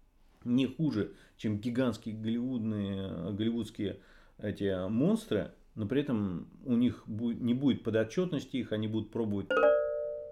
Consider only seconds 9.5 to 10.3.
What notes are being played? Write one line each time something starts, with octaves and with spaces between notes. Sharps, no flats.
C5
A#4
D5